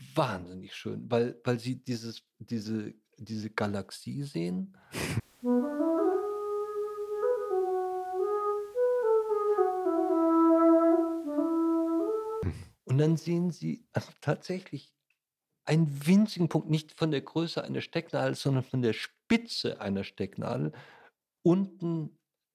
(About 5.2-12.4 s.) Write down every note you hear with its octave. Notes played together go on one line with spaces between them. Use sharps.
B3
D4
E4
G#4
F#4
G#4
G#4
B4
G#4
F#4
F#4
G#4
B4
A4
G#4
G#4
F#4
E4
F#4
E4
F#4
E4
D4
E4
G#4
A4